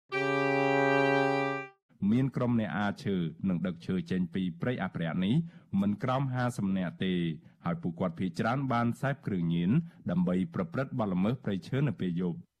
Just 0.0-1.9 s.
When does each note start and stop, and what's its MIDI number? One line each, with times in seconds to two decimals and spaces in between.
0.12 1.61 49
0.12 1.65 67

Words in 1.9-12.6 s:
មានក្រុមអ្នកអាឈើនិងដឹកឈើចេញពីព្រៃអភិរក្សនេះ មិនក្រោម50នាក់ទេ ហើយពួកគាត់ភ័យច្រើនបានសេពគ្រឿងញៀនដើម្បីប្រព្រឹត្តបទល្មើសព្រៃឈើនៅពេលយប់